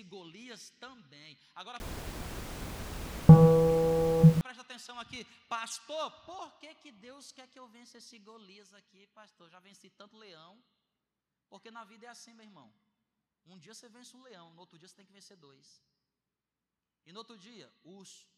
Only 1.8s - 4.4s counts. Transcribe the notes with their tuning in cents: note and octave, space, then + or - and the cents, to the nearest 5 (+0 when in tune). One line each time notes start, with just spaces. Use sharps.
E3 -15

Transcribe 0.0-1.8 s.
Golias também. Agora